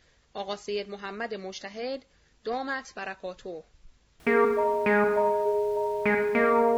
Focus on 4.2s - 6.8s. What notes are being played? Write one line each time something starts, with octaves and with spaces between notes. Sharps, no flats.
A#3 G#4
D#5 A#5
G#3 G#4
D#5 A#5
G#4
D#5 A#5
G#3 G#4
A#3 D#5 A#5